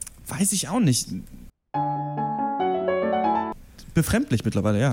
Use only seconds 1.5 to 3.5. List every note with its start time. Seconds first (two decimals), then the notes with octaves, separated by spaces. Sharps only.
1.74 D3 G#5
1.96 D3
2.17 A3 G#5
2.38 C#4 G#5
2.59 F#3 F#5
2.74 E5
2.81 F#3
2.88 C#5
3.02 A3 D5
3.13 F#5
3.24 E4 G#5
3.35 A5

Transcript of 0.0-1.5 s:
weiß ich auch nicht